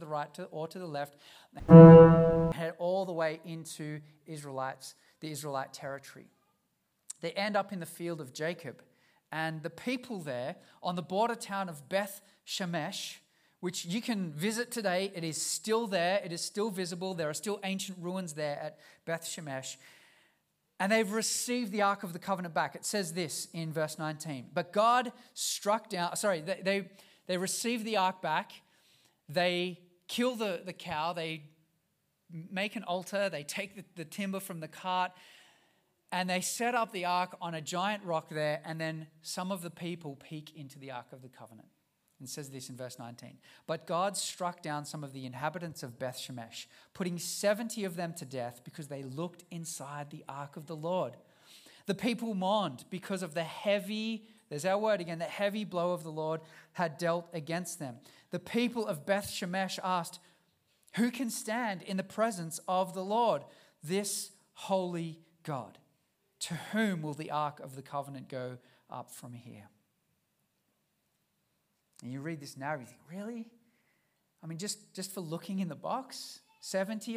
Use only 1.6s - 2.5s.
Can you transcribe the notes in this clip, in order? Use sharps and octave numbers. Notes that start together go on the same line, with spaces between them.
E3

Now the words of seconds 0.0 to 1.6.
the right or to the left, they